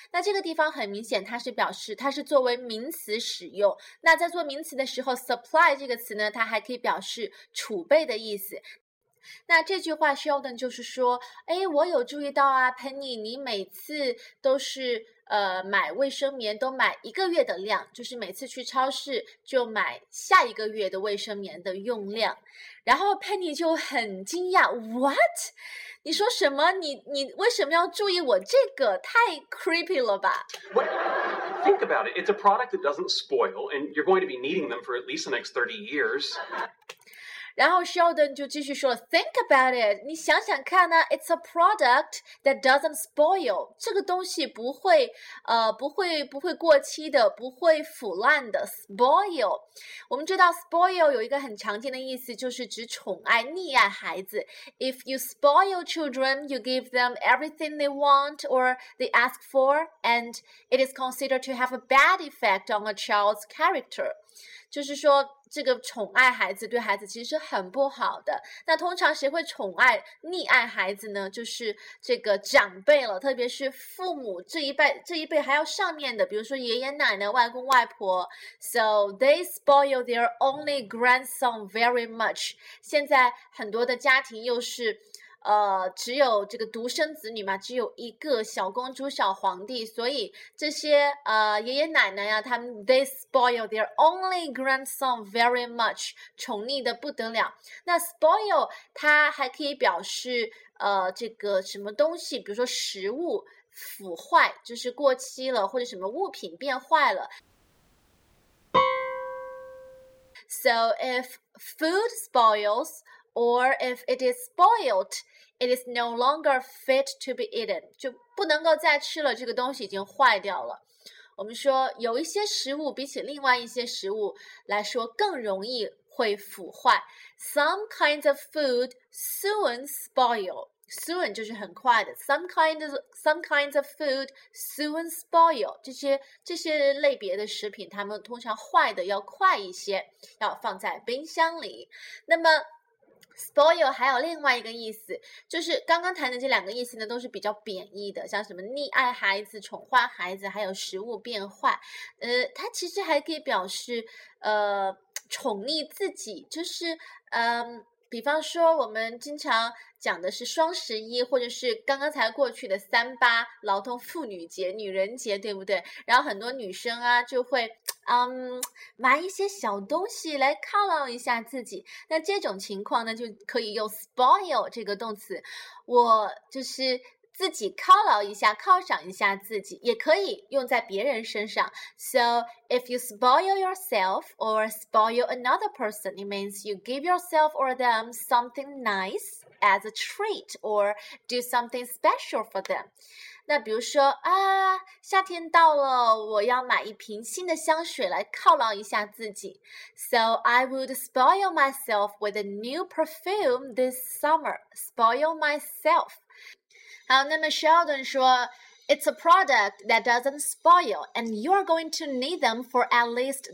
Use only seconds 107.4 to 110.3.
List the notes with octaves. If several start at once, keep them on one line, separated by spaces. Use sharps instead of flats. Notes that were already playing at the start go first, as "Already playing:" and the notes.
C5 B5 C#6